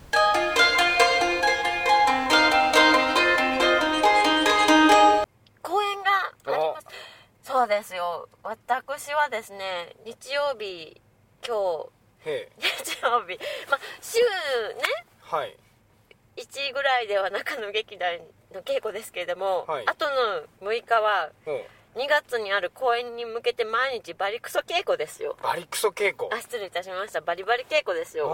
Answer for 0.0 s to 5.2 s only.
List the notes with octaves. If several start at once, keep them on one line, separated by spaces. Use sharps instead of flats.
D#5 G#5
F4
C5 F5
F4
C5 F5
F4
C5 G#5
F4
C5 G#5
C4
D#4 C5 F5
C4
D#4 C5 F5
C4
F4 C5 D#5
C4
F4 C5 D#5
D#4
G#4 C5
D#4
G#4 C5
D#4
G#4 D#5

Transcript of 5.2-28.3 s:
公演があ。ります。そうですよ。私はですね日曜日今日日曜日まあ週ねはい。1ぐらいでは中野劇団 の稽古ですけれども、はい。あと の6日はおう 2月にある公演に向けて毎日バリクソ稽古ですよ。バリクソ稽古？あ失礼いたしました。バリバリ稽古ですよ。